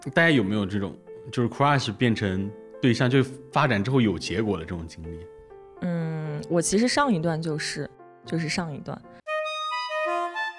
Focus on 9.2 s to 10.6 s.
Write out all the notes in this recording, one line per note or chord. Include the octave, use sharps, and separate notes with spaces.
D#5
D#6
B5
D#5
F4
A5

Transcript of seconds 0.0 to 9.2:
大家有没有这种，就是 crush 变成对象，就发展之后有结果的这种经历？嗯，我其实上一段就是就是上一段，